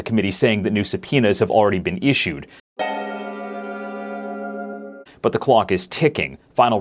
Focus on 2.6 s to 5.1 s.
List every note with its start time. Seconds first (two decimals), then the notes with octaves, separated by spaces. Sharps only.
2.79 G#3 B3 C#4 G4 D#5 F5 F#5 A5